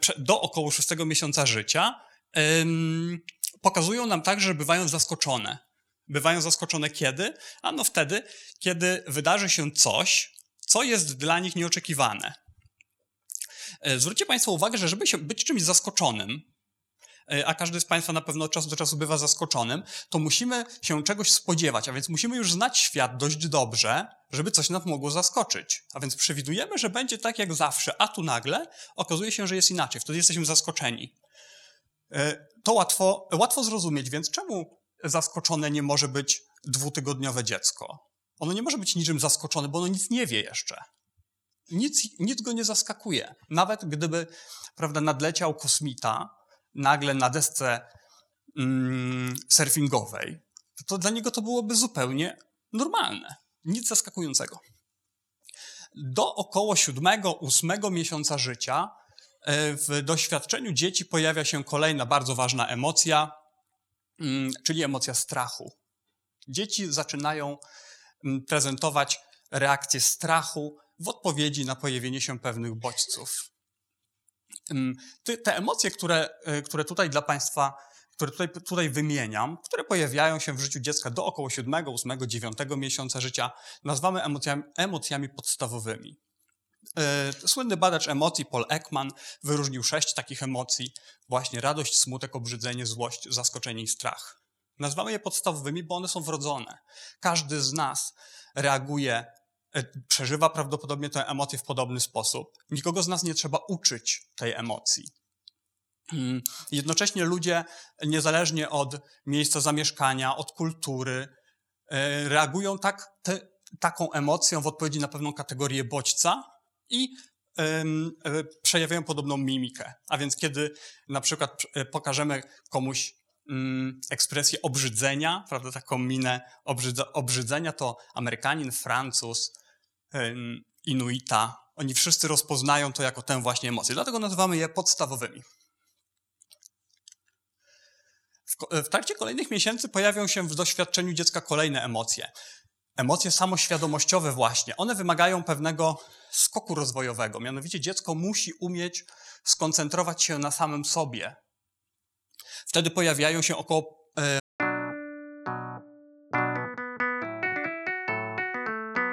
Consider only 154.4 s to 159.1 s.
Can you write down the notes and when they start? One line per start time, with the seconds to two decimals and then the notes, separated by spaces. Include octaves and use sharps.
154.60 B2 F#3 D4
155.46 B2 F#3
156.33 B2 F#3 D4
156.56 B3
156.78 B3
157.00 B3
157.21 A2 F#3 E4
157.43 F#4
157.56 D4
157.64 E4
157.87 F#4
158.08 A2 F#3 A4
158.38 F#4
158.54 B3
158.66 A3
158.95 F#3 B3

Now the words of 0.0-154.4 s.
do około szóstego miesiąca życia pokazują nam także, że bywają zaskoczone. Bywają zaskoczone kiedy? Ano wtedy, kiedy wydarzy się coś, co jest dla nich nieoczekiwane. E, zwróćcie Państwo uwagę, że żeby się być czymś zaskoczonym, e, a każdy z Państwa na pewno od czasu do czasu bywa zaskoczonym, to musimy się czegoś spodziewać, a więc musimy już znać świat dość dobrze, żeby coś nas mogło zaskoczyć. A więc przewidujemy, że będzie tak jak zawsze, a tu nagle okazuje się, że jest inaczej. Wtedy jesteśmy zaskoczeni. E, to łatwo, łatwo zrozumieć, więc czemu zaskoczone nie może być dwutygodniowe dziecko? Ono nie może być niczym zaskoczone, bo ono nic nie wie jeszcze. Nic, nic go nie zaskakuje. Nawet gdyby prawda, nadleciał kosmita nagle na desce mm, surfingowej, to dla niego to byłoby zupełnie normalne. Nic zaskakującego. Do około siódmego, ósmego miesiąca życia e, w doświadczeniu dzieci pojawia się kolejna bardzo ważna emocja, czyli emocja strachu. Dzieci zaczynają mm, prezentować reakcję strachu w odpowiedzi na pojawienie się pewnych bodźców. Te emocje, które, e, które tutaj dla Państwa, które tutaj, tutaj wymieniam, które pojawiają się w życiu dziecka do około 7, 8, 9 miesiąca życia, nazywamy emocjami, emocjami podstawowymi. E, słynny badacz emocji Paul Ekman wyróżnił sześć takich emocji, właśnie radość, smutek, obrzydzenie, złość, zaskoczenie i strach. Nazywamy je podstawowymi, bo one są wrodzone. Każdy z nas reaguje E, przeżywa prawdopodobnie tę emocję w podobny sposób. Nikogo z nas nie trzeba uczyć tej emocji. Mm, jednocześnie ludzie, niezależnie od miejsca zamieszkania, od kultury, e, reagują tak, te, taką emocją w odpowiedzi na pewną kategorię bodźca i e, przejawiają podobną mimikę. A więc kiedy na przykład pokażemy komuś mm, ekspresję obrzydzenia, prawda, taką minę obrzydzenia, to Amerykanin, Francuz, Inuita, oni wszyscy rozpoznają to jako tę właśnie emocję. Dlatego nazywamy je podstawowymi. W, w trakcie kolejnych miesięcy pojawią się w doświadczeniu dziecka kolejne emocje. Emocje samoświadomościowe właśnie. One wymagają pewnego skoku rozwojowego. Mianowicie dziecko musi umieć skoncentrować się na samym sobie. Wtedy pojawiają się około